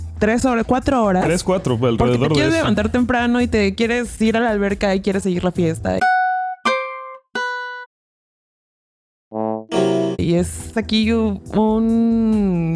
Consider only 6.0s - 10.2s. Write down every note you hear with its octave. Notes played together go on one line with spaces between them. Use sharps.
F#5
C5 C6 D6
B4
A2
C3 F#3 A#3 E4